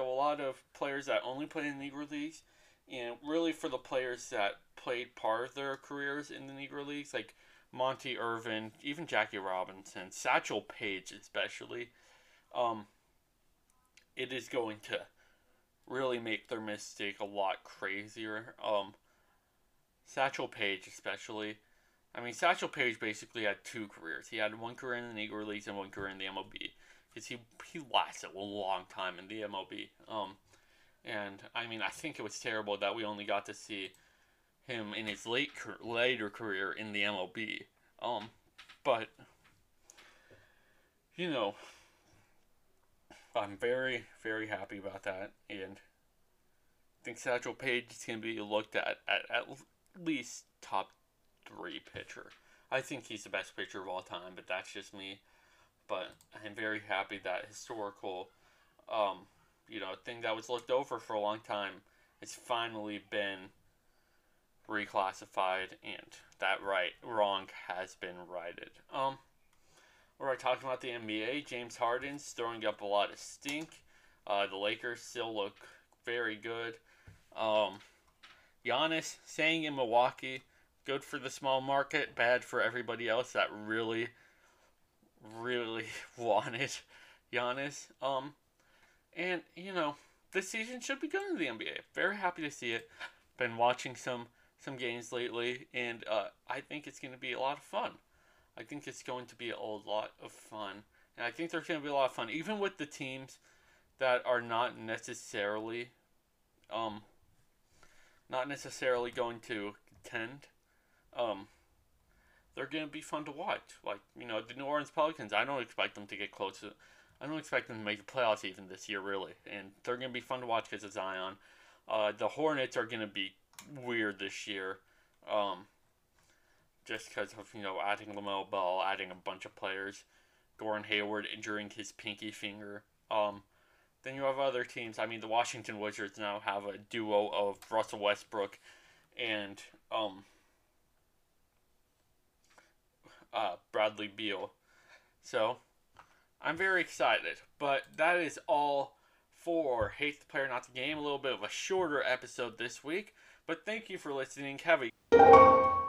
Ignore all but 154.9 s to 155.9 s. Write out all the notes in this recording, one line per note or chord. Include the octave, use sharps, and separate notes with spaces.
A#4
G5
C5
C#6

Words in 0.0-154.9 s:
of a lot of players that only play in Negro Leagues. And really for the players that played part of their careers in the Negro Leagues, like Monte Irvin, even Jackie Robinson, Satchel Paige especially, um, it is going to really make their mistake a lot crazier. Um, Satchel Paige, especially. I mean, Satchel Paige basically had two careers. He had one career in the Negro Leagues and one career in the MLB. Because he, he lasted a long time in the MLB. Um, and, I mean, I think it was terrible that we only got to see him in his late later career in the MLB. Um, but, you know, I'm very, very happy about that, and I think Satchel Paige is going to be looked at, at at least top three pitcher. I think he's the best pitcher of all time, but that's just me. But I'm very happy that historical, um, you know, a thing that was looked over for a long time has finally been reclassified, and that right wrong has been righted. Um. We're talking about the NBA. James Harden's throwing up a lot of stink. Uh, the Lakers still look very good. Um, Giannis staying in Milwaukee, Good for the small market, bad for everybody else that really, really wanted Giannis. Um, and you know, this season should be good in the NBA. Very happy to see it. Been watching some some games lately, and uh, I think it's going to be a lot of fun. I think it's going to be a lot of fun, and I think there's going to be a lot of fun, even with the teams that are not necessarily, um, not necessarily going to contend. Um, they're going to be fun to watch. Like you know, the New Orleans Pelicans. I don't expect them to get close to I don't expect them to make the playoffs even this year, really. And they're going to be fun to watch because of Zion. Uh, the Hornets are going to be weird this year. Um, just because of, you know, adding LaMelo Ball, adding a bunch of players. Gordon Hayward injuring his pinky finger. Um, then you have other teams. I mean, the Washington Wizards now have a duo of Russell Westbrook and um, uh, Bradley Beal. So I'm very excited. But that is all for Hate the Player Not the Game. A little bit of a shorter episode this week. But thank you for listening. Have a